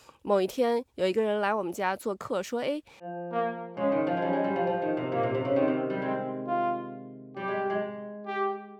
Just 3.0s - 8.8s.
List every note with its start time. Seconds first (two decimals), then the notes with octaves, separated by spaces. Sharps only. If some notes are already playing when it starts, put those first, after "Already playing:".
Already playing: F3
3.31 A#3
3.76 C#3 G#3
3.92 D#3
4.07 F3
4.17 G#3
4.22 G3 C#4
4.33 G#3
4.44 G3
4.56 F3
4.67 F3
4.82 D#3
4.97 C3
5.12 A#2 A#3
5.23 C3
5.35 C3
5.45 C#3
5.56 D#3 C4
5.68 C3
5.90 G3
6.02 G#3 C4
6.47 F4
7.36 G3 G4
7.48 G#3
7.70 G#3
8.26 G4